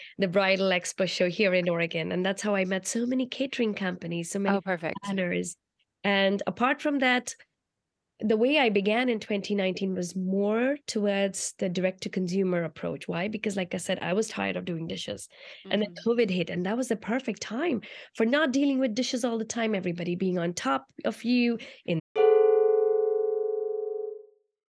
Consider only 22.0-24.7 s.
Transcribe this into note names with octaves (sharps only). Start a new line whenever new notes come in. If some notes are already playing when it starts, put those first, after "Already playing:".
G#4 A4 C5 F#5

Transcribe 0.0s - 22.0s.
the Bridal Expo show here in Oregon. And that's how I met so many catering companies, so many oh, perfect. planners. And apart from that, the way I began in 2019 was more towards the direct to consumer approach. Why? Because, like I said, I was tired of doing dishes. Mm-hmm. And then mm-hmm. COVID hit, and that was the perfect time for not dealing with dishes all the time, everybody being on top of you in